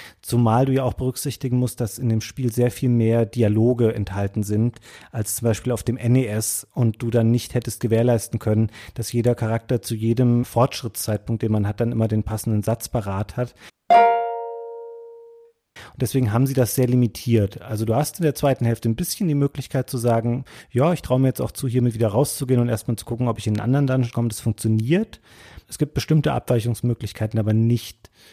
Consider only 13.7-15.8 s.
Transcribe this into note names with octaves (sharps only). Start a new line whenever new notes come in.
A#4 C#5 F5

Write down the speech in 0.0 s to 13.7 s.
Zumal du ja auch berücksichtigen musst, dass in dem Spiel sehr viel mehr Dialoge enthalten sind, als zum Beispiel auf dem NES und du dann nicht hättest gewährleisten können, dass jeder Charakter zu jedem Fortschrittszeitpunkt Zeitpunkt, den man hat, dann immer den passenden Satz parat hat.